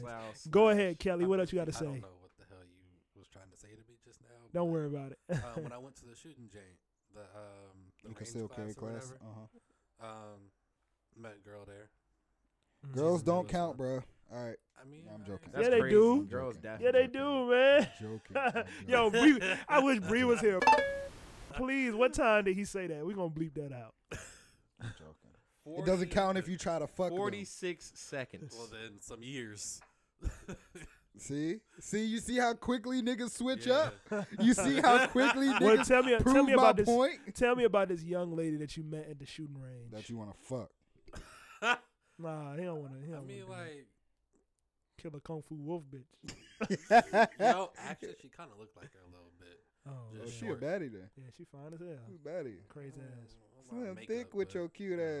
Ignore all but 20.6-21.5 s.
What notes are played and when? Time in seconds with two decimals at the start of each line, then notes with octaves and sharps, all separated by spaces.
20.62 C#5
20.67 A5
20.72 D5
20.78 C#5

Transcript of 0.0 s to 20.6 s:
lifestyle Go ahead, Kelly. What else you got to I say? don't know what the hell you was trying to say to me just now. Don't but, worry about it. uh, when I went to the shooting range, the um, the you can range still class carry or class. whatever, Uh huh. um, met a girl there. Mm. Girls don't count, fun. bro. All right. I mean, No, I'm I- joking. Yeah, they do. Girls I'm definitely. yeah, they do, man. Joking. I'm. Yo, Bree, I wish Bree was here.